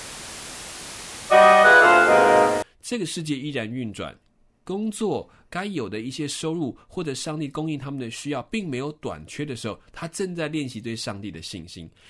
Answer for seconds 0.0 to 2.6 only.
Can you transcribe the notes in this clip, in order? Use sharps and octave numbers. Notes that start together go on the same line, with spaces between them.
G3 F#4 D5 D#5
F4 G#4 B4 D5 E5 F#5
D2 C3 F4 A4 C5
G#2 B2 A#3 C4 D#5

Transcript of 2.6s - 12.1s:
这个世界依然运转。工作该有的一些收入，或者上帝供应他们的需要，并没有短缺的时候，他正在练习对上帝的信心。